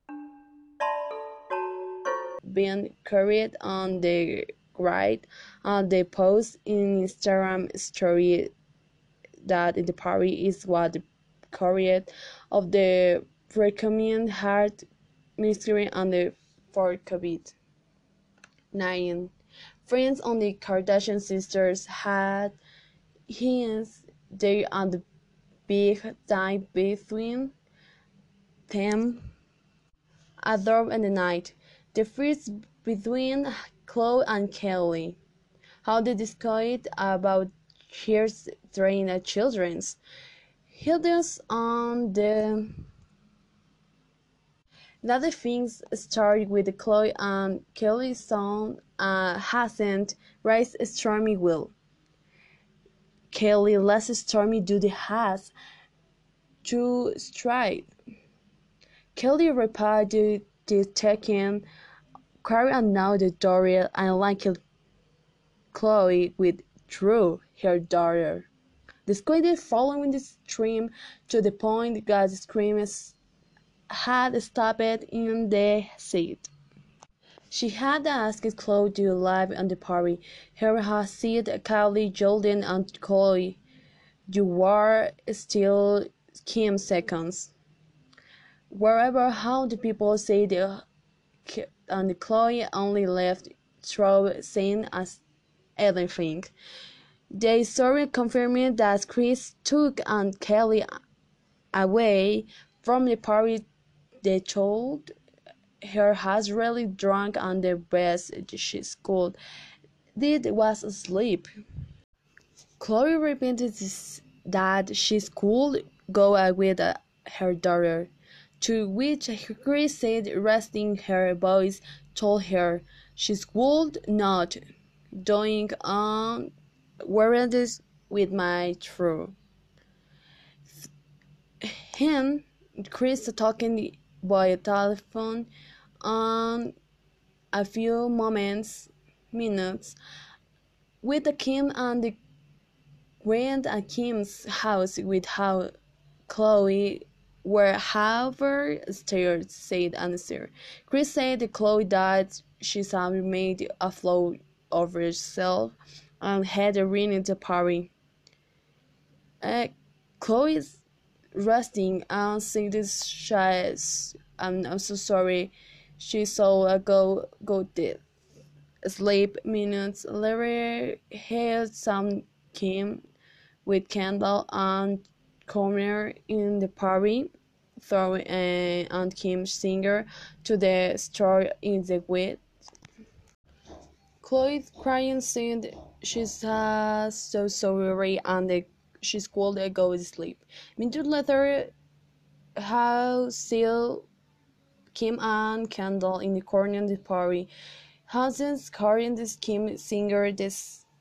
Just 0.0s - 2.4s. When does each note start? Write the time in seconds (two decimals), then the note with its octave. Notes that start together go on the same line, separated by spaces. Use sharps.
0.09 D4
0.80 D5 E5 A5 B5 C6
1.11 A4
1.50 F#4 C#5 A5 A#5
2.05 E4 F4 A4 C5 C#5 C#6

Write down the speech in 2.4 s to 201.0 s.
been carried on the right and the post in Instagram story that the party is what the Courier of the Recommend Heart Ministry and the for COVID 19. Friends on the Kardashian sisters had hints they on the big time between them Adore and the night. The first between Khloe and Kelly. How they discussed about training at children's. Hilda's on the the things started with Khloe and Kylie's son uh, hasn't raised Stormi will. Kelly less Stormi duty has to stride. Kelly replied the taking Carrie and now the Doria and like Khloe with Drew, her daughter. The squid following the stream to the point God's the scream had stopped in the seat. She had asked Khloe to live on the party. Her had said Kylie, Jordan, and Khloe. You were still Kim seconds. Wherever how the people said and Khloe only left through saying as anything. The story confirmed that Kris took and Kelly away from the party. They told her has really drunk and the best she could did was sleep. Khloe repeated that she could go with uh, her daughter, to which Kris said, resting her voice, told her she would not, doing on words with my true. Him, Kris talking by telephone on a few moments, minutes, with the Kim and the Grant and Kim's house with how Khloe were however stairs said answer. Kris said Khloe that she had made a flow of herself and had a ring in the party. Uh, Khloe's resting and said she's I'm, I'm so sorry. She saw a go go dead. Sleep minutes later, had some came with Kendall and corner in the party, throwing uh, and Kim Singer to the store in the wet. Khloe crying said she's uh, so sorry and she's called to go to sleep. Minutes later, how still Kim and Kendall in the corner of the party. Husband's carrying this Kim Singer this